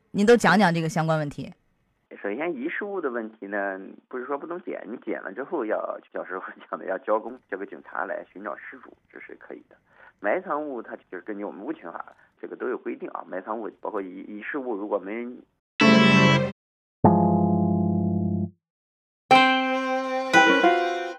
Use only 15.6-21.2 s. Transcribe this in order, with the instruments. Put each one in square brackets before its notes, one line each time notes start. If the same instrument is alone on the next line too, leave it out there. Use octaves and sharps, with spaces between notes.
[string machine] F#2 G3 C5 [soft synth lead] C#3 [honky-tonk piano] A3 [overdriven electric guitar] E4
[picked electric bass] G2 E3 F3 G#3
[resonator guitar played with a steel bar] C4 [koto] C5 G5
[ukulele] E4 G4 G5 [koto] B4
[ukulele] C#4 A#4
F4 F#4 F5